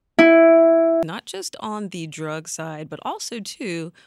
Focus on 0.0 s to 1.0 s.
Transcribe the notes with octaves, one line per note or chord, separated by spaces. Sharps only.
E4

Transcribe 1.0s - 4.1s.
not just on the drug side, but also too